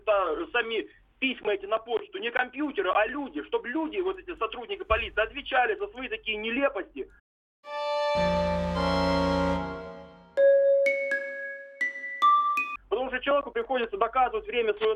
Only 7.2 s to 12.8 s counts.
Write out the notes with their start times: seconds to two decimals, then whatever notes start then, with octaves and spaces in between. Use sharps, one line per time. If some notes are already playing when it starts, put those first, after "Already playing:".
7.67 D5 A5
8.15 G1 D#2 F3
8.76 C#4 A#4 E5 C6
10.37 C#5
10.86 C#7
11.11 G#6
11.81 B6
12.22 D6
12.57 D#7